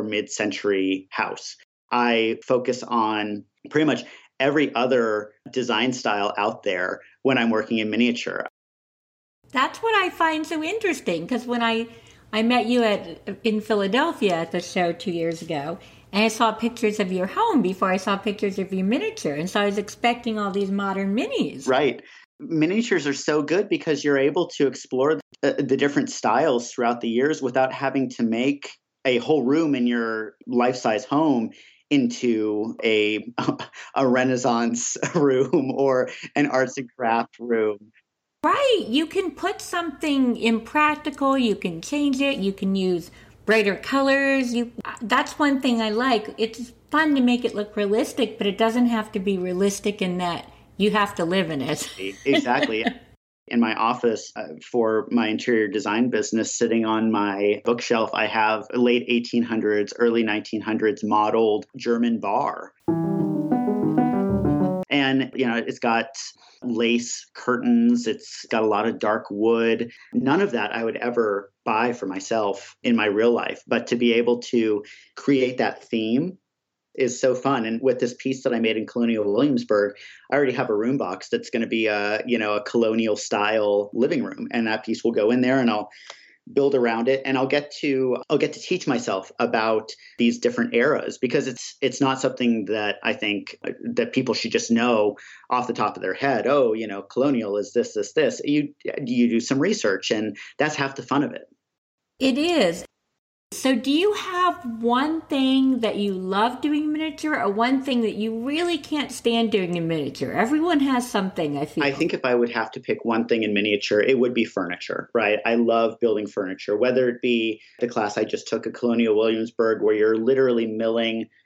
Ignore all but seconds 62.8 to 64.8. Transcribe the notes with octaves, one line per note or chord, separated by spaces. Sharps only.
E3
G3
D#3
D4
B3
G#3
D#3
B3
G3
E1
D3
F#3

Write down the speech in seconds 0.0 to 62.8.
mid century house. I focus on pretty much every other design style out there when I'm working in miniature. That's what I find so interesting because when I I met you at in Philadelphia at the show 2 years ago and I saw pictures of your home before I saw pictures of your miniature and so I was expecting all these modern minis. Right. Miniatures are so good because you're able to explore the, uh, the different styles throughout the years without having to make a whole room in your life size home into a a renaissance room or an arts and craft room. Right. You can put something impractical, you can change it, you can use brighter colors. You that's one thing I like. It's fun to make it look realistic, but it doesn't have to be realistic in that you have to live in it. exactly. In my office uh, for my interior design business, sitting on my bookshelf, I have a late 1800s, early 1900s modeled German bar.